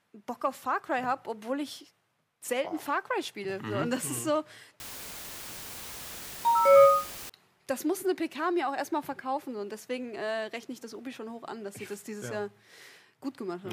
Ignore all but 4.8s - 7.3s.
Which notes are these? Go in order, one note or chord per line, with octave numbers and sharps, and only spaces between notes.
A#5
E6
C#5
D#6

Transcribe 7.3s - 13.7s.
das muss eine PK mir auch erstmal verkaufen und deswegen äh, rechne ich das Ubi schon hoch an, dass sie das dieses ja. Jahr gut gemacht haben.